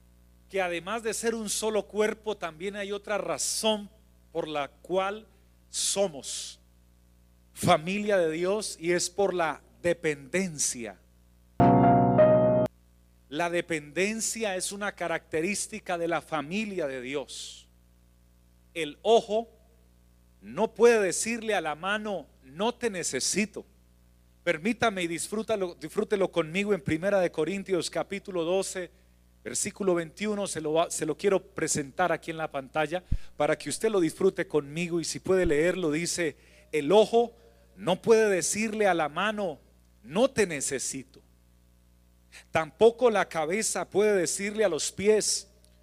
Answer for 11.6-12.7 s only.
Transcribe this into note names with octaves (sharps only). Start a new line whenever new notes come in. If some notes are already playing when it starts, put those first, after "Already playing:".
Already playing: C#2 B2 F#3 F5
F5
D#5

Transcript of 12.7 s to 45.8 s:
La dependencia es una característica de la familia de Dios. El ojo no puede decirle a la mano, no te necesito. Permítame y disfrútalo, disfrútelo conmigo en Primera de Corintios capítulo 12, versículo 21. Se lo, se lo quiero presentar aquí en la pantalla para que usted lo disfrute conmigo y si puede leerlo, dice, el ojo no puede decirle a la mano, no te necesito. Tampoco la cabeza puede decirle a los pies,